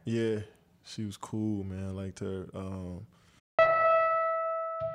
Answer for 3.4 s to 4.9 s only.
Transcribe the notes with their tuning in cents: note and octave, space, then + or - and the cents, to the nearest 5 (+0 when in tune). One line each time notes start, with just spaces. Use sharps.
E5 -15